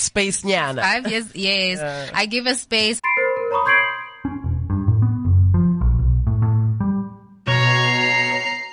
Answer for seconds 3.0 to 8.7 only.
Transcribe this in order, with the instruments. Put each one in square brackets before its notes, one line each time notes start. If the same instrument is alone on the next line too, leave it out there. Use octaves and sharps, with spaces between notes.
[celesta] B5 C6 A6 C7 D7
A#4 C5
A#4
C#5 A#5 B5 C#6 D#6
C6 G6 G#6 C7 D7 F#7
[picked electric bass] C#4
E1
G2
A2
B3
F#1
F3
A#1
B1
A2
A2
G3
[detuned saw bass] B2 [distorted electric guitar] C#5 [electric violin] A#5 C7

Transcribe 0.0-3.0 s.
Space nyana. Five years, yes. Uh, I give her space.